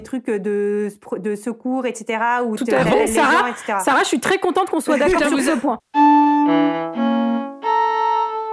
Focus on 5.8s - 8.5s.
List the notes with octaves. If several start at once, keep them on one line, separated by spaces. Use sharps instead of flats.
D4 A5
E3
A#3 C#4
A4 A#5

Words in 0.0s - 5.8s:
trucs de, de secours, etc. Où Tout à fait. les Sarah, gens, etc. Sarah, je suis très contente qu'on soit d'accord sur ce point.